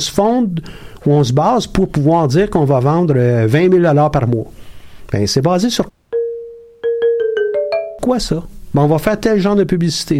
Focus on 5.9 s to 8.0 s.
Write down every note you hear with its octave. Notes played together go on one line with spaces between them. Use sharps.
A#4
A#4
A#4
A4
G#4
D5
E5